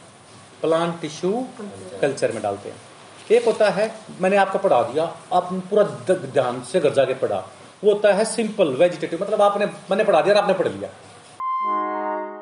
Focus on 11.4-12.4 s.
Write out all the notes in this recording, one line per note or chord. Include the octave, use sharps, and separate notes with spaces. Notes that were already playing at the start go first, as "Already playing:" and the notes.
Already playing: C6
G#3 D#4 F#4
A#5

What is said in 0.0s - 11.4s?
प्लांट टिश्यू कल्चर में डालते हैं। एक होता है, मैंने आपको पढ़ा दिया, आप पूरा ध्यान से घर जाके पढ़ा। वो होता है सिंपल वेजिटेटिव मतलब आपने, मैंने पढ़ा दिया और आपने पढ़ लिया।